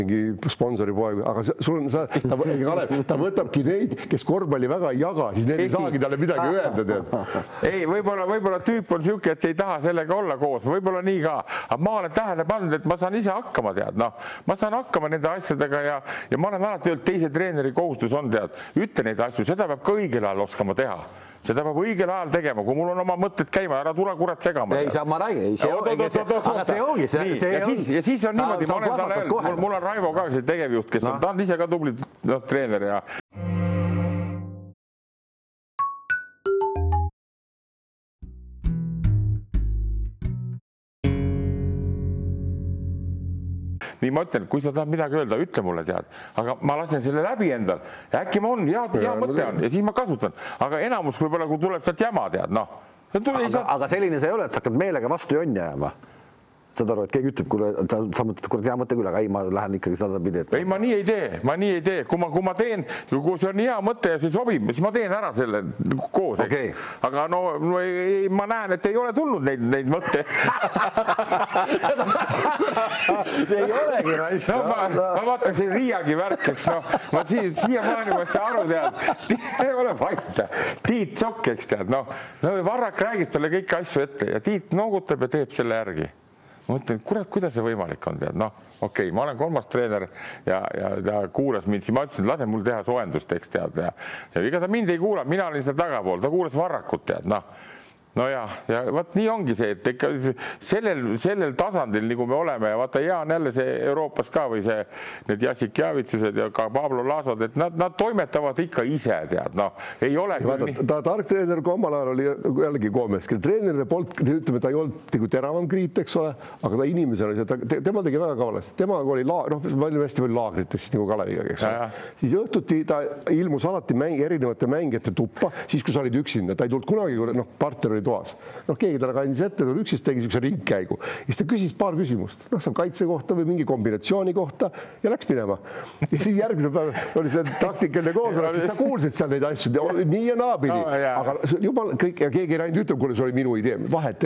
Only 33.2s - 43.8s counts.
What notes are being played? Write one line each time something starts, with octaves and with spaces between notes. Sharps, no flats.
G2 F3
C#6
F#6
G4
A5
E2
G#5
B1
B1 E3
D1 G#2
G#1 E4
B2 F#3
F1 F#2 C#3